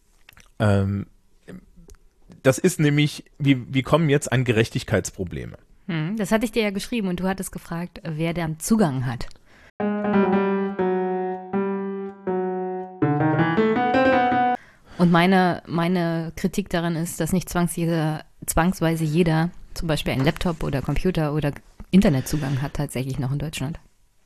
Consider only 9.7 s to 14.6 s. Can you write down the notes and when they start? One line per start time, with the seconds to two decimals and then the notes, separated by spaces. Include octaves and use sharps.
9.80 G#3
10.04 G#3
10.13 G3
10.23 F#3
10.32 G3
10.79 F#3
11.53 G3
12.27 F#3
13.02 D3
13.20 D#3
13.33 D#3
13.39 E3
13.57 A3
13.76 B3
13.94 C4
14.05 C4
14.12 B3
14.32 B3